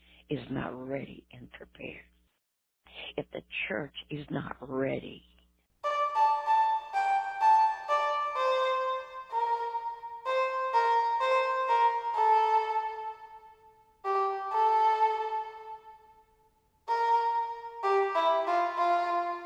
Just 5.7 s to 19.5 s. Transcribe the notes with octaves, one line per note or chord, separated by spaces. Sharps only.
D5
A5
A5
G5
A5
D5
C5
A#4
C5
A#4
C5
A#4
A4
G4
A4
A#4
G4
E4
F4
F4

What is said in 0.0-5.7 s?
is not ready and prepared, if the church is not ready